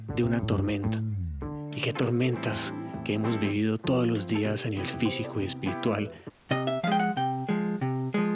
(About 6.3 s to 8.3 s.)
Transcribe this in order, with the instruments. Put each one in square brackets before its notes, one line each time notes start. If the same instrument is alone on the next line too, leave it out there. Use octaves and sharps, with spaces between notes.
[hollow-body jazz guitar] C3 D#5
E5
F3 F5
G#3 G5
F#5
C3 G5
F3 G#3
C3
F3 G#3